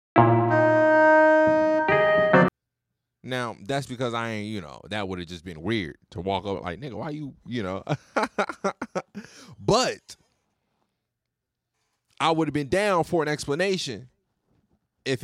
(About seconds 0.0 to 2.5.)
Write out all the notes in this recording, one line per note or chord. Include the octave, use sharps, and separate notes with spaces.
A#2 E4
D#4
G4 G#4 D#5
F2 F#3 C4 C5 D5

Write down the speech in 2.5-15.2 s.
Now, that's because I ain't, you know, that would have just been weird to walk up like, nigga, why you, you know. but I would have been down for an explanation if